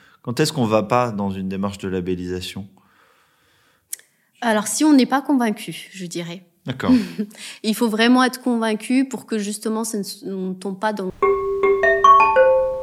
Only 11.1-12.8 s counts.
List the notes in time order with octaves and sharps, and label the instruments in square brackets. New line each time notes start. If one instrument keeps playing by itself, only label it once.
[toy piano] G4
G4
E5
C#6
A5
C5